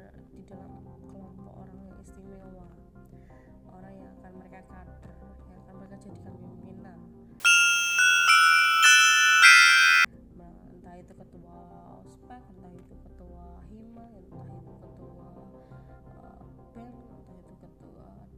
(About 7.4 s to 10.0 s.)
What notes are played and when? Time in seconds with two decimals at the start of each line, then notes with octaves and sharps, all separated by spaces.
7.45 F6 E7 F7
7.99 F#6
8.28 E6 D7
8.83 E6 F#6 A6 E7 G7
9.42 F6 G6 B6 C7 D7 D#7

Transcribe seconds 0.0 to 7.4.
di dalam kelompok orang yang istimewa. Orang yang akan mereka kader yang akan mereka jadikan pimpinan